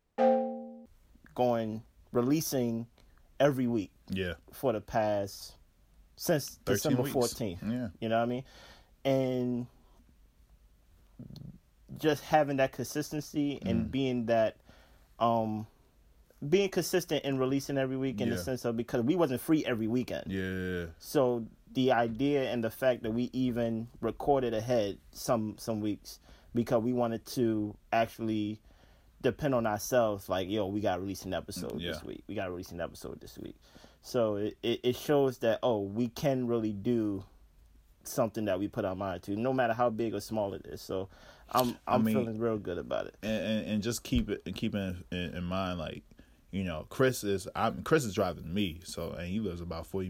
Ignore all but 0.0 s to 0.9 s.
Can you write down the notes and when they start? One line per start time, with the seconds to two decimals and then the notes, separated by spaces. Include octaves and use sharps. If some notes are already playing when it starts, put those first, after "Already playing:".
0.18 A#3 A4 C5 E5 F#5 G5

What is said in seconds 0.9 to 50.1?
going releasing every week Yeah. for the past since December fourteenth. Yeah. You know what I mean? And just having that consistency and Mm. being that um being consistent in releasing every week in the sense of because we wasn't free every weekend. Yeah. So the idea and the fact that we even recorded ahead some some weeks because we wanted to actually depend on ourselves like yo we got to release an episode this week. We got to release an episode this week. So it, it, shows that oh we can really do something that we put our mind to no matter how big or small it is. So i'm i'm mean- feeling real good about it. and, and, and just keep it and keep in, in mind like you know chris is i'm chris is driving me so and he lives about 40